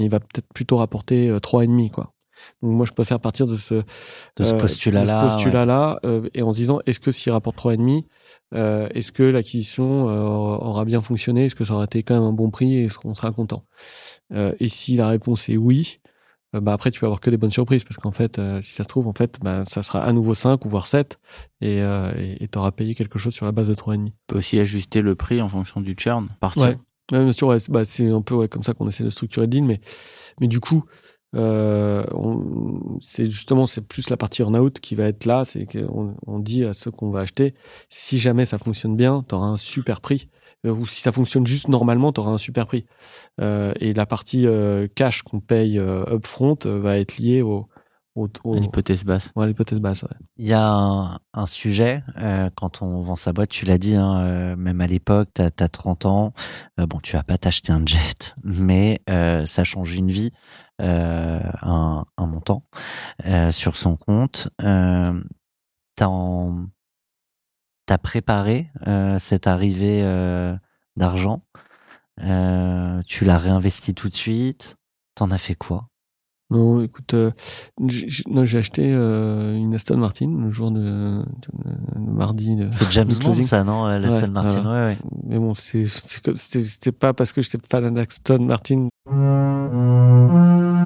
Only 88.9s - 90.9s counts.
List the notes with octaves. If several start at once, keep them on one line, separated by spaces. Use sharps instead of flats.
C#3
B2
F3